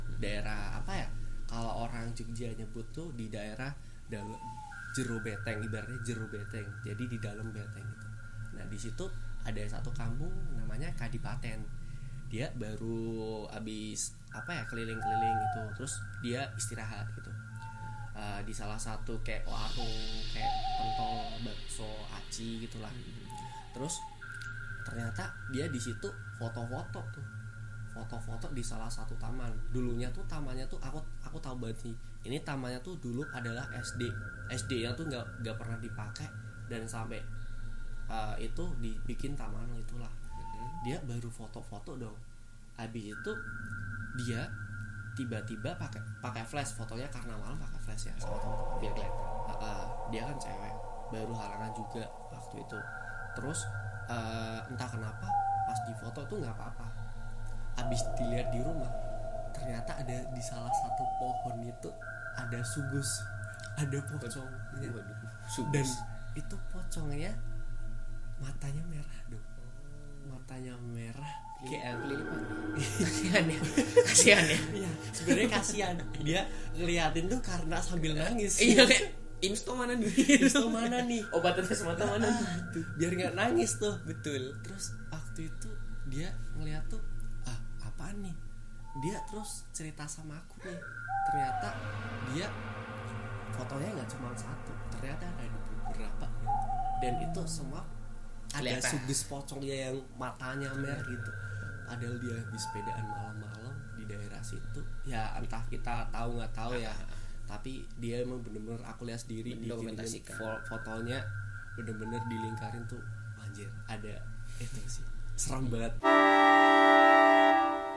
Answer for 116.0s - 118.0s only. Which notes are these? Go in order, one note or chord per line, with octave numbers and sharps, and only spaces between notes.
D4 E4 G4 E5 A#5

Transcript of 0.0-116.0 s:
Daerah apa ya? Kalau orang Jogja nyebut tuh di daerah dalam jero beteng ibaratnya jero beteng. Jadi di dalam beteng gitu. Nah, di situ ada satu kampung namanya Kadipaten. Dia baru habis apa ya keliling-keliling gitu. Terus dia istirahat gitu. Eh, di salah satu kayak warung kayak pentol bakso aci gitulah. Terus ternyata dia di situ foto-foto tuh. Foto-foto di salah satu taman. Dulunya tuh tamannya tuh aku aku tahu banget nih ini tamannya tuh dulu adalah SD SD nya tuh nggak nggak pernah dipakai dan sampai eh, itu dibikin taman itulah dia baru foto-foto dong. Habis itu dia tiba-tiba pakai pakai flash. Fotonya karena malam pakai flash ya sama teman biar kelihatan. Dia kan cewek baru halangan juga waktu itu. Terus eh, entah kenapa pas di foto tuh nggak apa-apa. Abis dilihat di rumah ternyata ada di salah satu pohon itu ada sugus. Ada Waduh, dan itu pocongnya matanya merah dong matanya merah kayak kelilipan kasihan ya kasihan ya Iya, sebenarnya kasihan. Dia ngeliatin tuh karena sambil nangis. iya kayak insto mana nih Insto mana nih? obat tetes mata mana nih Tuh, biar nggak nangis tuh. betul Terus waktu itu dia ngeliat tuh, ah apaan nih? Dia terus cerita sama aku nih. Ternyata dia fotonya nggak cuma satu, ternyata ada beberapa. Dan itu semua ada Kelihatan. sugus pocongnya yang matanya merah gitu. Padahal dia habis sepedaan malam-malam di daerah situ. Ya entah kita tahu nggak tahu ya. Tapi dia emang bener-bener aku lihat sendiri di fotonya bener-bener dilingkarin tuh anjir ada itu sih serem banget